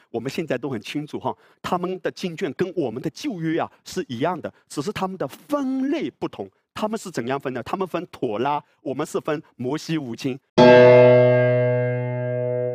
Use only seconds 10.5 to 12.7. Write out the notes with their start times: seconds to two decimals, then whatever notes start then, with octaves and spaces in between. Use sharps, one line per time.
10.58 B2 E5 A5